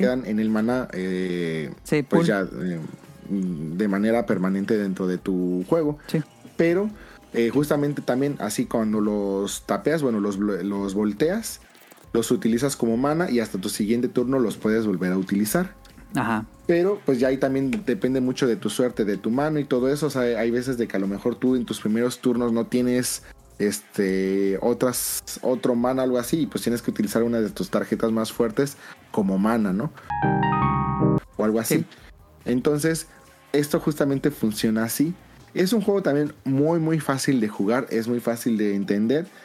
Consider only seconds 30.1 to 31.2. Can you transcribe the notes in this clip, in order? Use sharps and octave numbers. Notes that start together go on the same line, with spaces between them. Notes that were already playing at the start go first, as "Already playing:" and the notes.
Already playing: C#2 G#5 A#5
C3 D#3 G3 G5
A#5
D#6
C#2 C#6
C3 D#3 G3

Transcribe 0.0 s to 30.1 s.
quedan en el mana eh, Sí, pues ya eh, de manera permanente dentro de tu juego Sí. pero eh, justamente también así cuando los tapeas bueno los, los volteas los utilizas como mana y hasta tu siguiente turno los puedes volver a utilizar Ajá. pero pues ya ahí también depende mucho de tu suerte, de tu mano y todo eso. O sea, hay veces de que a lo mejor tú en tus primeros turnos no tienes este otras otro mana algo así y pues tienes que utilizar una de tus tarjetas más fuertes como mana, ¿no?